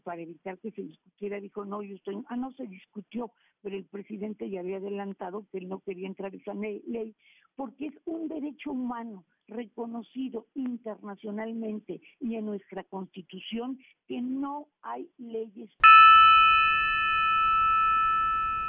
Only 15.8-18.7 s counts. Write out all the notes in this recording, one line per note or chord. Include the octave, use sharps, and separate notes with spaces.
E6 A6 D#7 E7